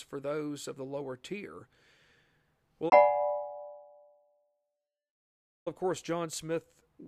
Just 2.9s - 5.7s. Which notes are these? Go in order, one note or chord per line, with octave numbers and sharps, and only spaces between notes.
D5 F#5 G#5 B5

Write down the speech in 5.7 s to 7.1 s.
of course, John Smith